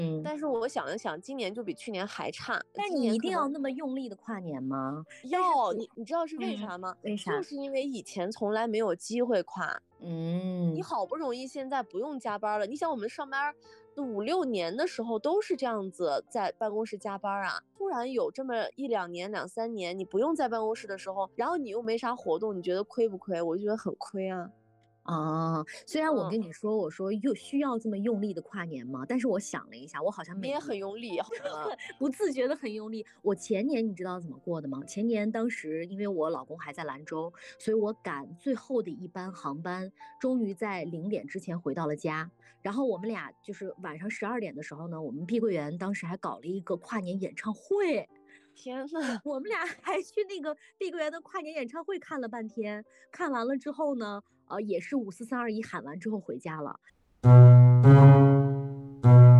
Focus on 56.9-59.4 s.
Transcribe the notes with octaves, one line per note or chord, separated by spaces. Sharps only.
B2
C#3
B2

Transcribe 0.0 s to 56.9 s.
嗯，但是我想了想，今年就比去年还差。但你一定要那么用力的跨年吗？要你，你知道是为啥吗？为啥？就是因为以前从来没有机会跨。嗯，你好不容易现在不用加班了，你想我们上班五六年的时候都是这样子在办公室加班啊，突然有这么一两年两三年你不用在办公室的时候，然后你又没啥活动，你觉得亏不亏？我就觉得很亏啊。啊，虽然我跟你说，我说又需要这么用力的跨年吗？但是我想了一下，我好像你也很用力，不自觉的很用力。我前年你知道怎么过的吗？前年当时因为我老公还在兰州，所以我赶最后的一班航班，终于在零点之前回到了家。然后我们俩就是晚上十二点的时候呢，我们碧桂园当时还搞了一个跨年演唱会。天呐，我们俩还去那个碧桂园的跨年演唱会看了半天，看完了之后呢？呃，也是五四三二一喊完之后回家了。